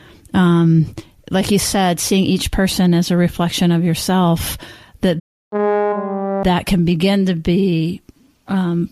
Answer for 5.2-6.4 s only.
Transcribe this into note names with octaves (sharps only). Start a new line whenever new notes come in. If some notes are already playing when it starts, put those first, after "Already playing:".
G#3
G3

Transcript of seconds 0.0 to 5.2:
Um, like you said, seeing each person as a reflection of yourself, that